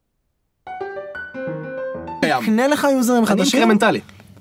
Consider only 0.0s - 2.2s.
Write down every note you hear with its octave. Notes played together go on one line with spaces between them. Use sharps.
F#5
G4
D5
F#6
C4
D#3
C4
C5
E2
A5